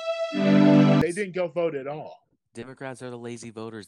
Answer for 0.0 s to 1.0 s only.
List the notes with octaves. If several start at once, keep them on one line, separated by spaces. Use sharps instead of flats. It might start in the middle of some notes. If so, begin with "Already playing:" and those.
Already playing: E5
D3 G3 B3 D4